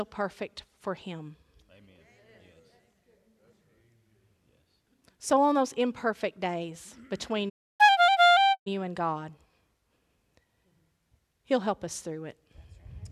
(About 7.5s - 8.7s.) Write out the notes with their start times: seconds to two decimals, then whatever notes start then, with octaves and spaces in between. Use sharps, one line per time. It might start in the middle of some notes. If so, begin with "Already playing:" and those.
7.80 G#5
7.89 G5
7.98 F5
8.08 G5
8.18 F5
8.37 G5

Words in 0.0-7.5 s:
perfect for Him. Amen. Yes. So, on those imperfect days between